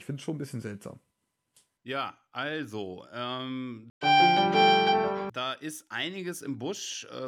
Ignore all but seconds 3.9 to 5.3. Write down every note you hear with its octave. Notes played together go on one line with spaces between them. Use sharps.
D3 G5
F3
G3
A3 G5
A3
G3